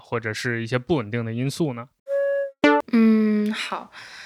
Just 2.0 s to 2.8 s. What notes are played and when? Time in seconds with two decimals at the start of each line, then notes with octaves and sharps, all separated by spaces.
2.08 C#5
2.64 D4 A4